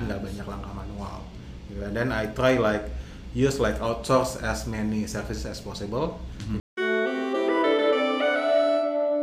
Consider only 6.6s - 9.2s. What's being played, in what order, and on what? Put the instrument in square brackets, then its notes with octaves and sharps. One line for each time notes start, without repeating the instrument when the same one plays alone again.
[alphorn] A3 [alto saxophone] F#4
[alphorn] C4 [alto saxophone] G4
[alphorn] E4 [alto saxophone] G4
[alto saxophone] B4
[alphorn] D4 [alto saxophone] A4
[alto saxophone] A4
[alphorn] C4 [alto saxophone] D5
[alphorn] D4 [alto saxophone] F#5
[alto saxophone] E5
[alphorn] D4
D4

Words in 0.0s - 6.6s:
nggak banyak langkah manual gitu. then I try like use like outsource as many services as possible Mhm.